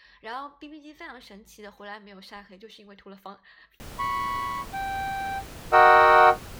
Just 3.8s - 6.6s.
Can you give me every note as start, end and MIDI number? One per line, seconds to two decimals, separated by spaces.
3.99 4.60 83
3.99 4.60 85
4.73 5.38 79
5.73 6.29 66
5.73 6.29 70
5.73 6.29 75
5.73 6.29 78
5.73 6.29 79
5.73 6.29 88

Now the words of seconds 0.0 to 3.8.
然后 B B 机非常神奇的回来没有晒黑，就是因为涂了防